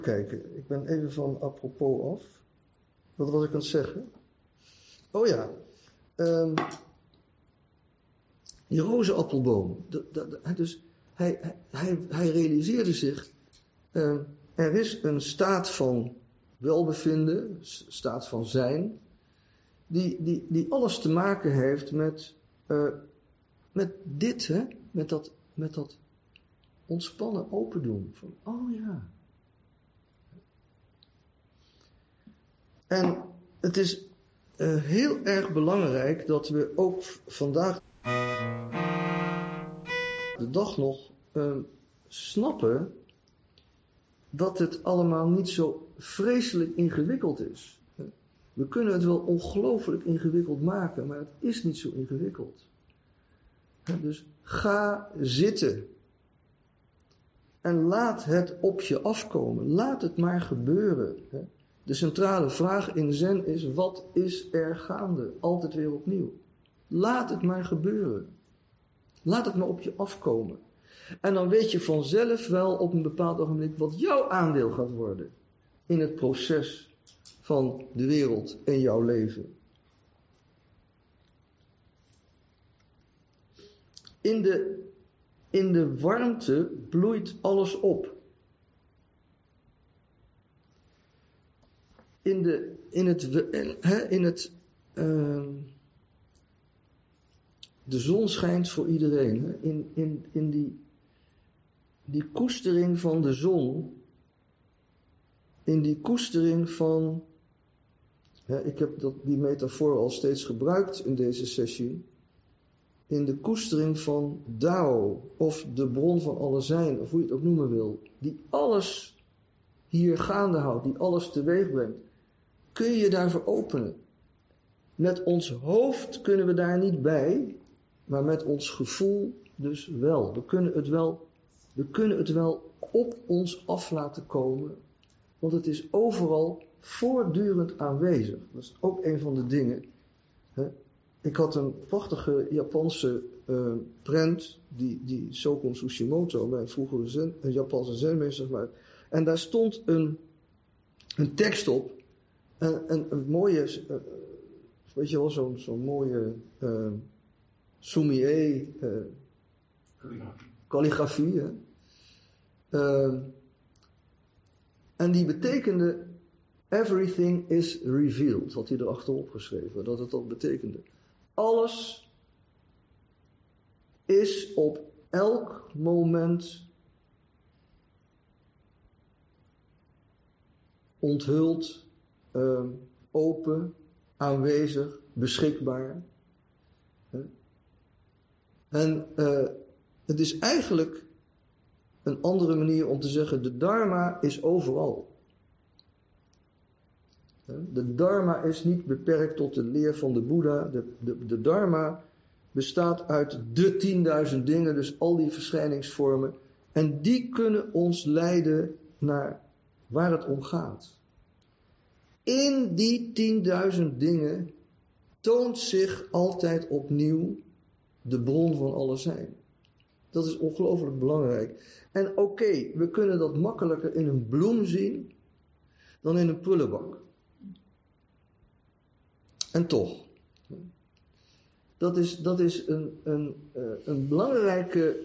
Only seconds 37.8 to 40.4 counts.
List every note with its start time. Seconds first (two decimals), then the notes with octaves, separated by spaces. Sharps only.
38.05 B2 B4 D#5
38.38 A#2
38.72 D#3 F3
39.86 B4